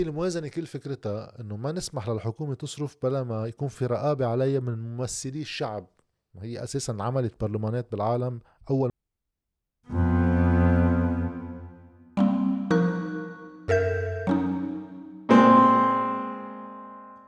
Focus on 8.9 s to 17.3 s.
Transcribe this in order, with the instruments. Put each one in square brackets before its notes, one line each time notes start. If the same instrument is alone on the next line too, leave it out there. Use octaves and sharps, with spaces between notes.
[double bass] F2 B3
[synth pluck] G3 A#3 C4
F3 D#4 A#4 C#6 F#6
F#2 A4 A#4 E5 G6
F#3 C#4 D#4
[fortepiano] A#2 G#3 C4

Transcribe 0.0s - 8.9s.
الموازنة كل فكرتها إنه ما نسمح للحكومة تصرف بلا ما يكون في رقابة عليها من ممثلي الشعب. هي أساسا عملت برلمانات بالعالم أول